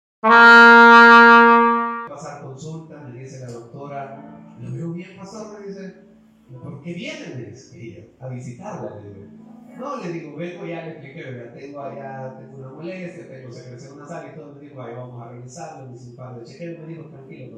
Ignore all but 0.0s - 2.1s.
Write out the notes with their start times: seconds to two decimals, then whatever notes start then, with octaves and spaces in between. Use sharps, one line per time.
0.24 A3
0.29 A#3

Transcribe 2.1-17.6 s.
pasar consulta, me dice la doctora, ¿lo veo bien, pastor? Me dice, ¿por qué viene? Me dice, a visitarla. Le digo. No, le digo, vengo ya, le expliqué, tengo allá, tengo una molestia, tengo secreción nasal y todo, me dijo, ahí vamos a revisarlo, me hice un par de me dijo, tranquilo,